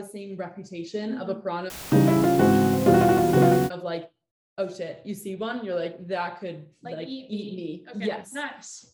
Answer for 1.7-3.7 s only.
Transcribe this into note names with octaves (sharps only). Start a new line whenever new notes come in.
C#3 E3 G3 D#4
E4
F4
G#2 E3 G#3 C4 F#4
E2 B2 G3 F4
F#4
F4
F#4
F4
C#3 F#3 B3 F#4
F4
F#4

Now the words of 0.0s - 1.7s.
same reputation of a mm-hmm. piranha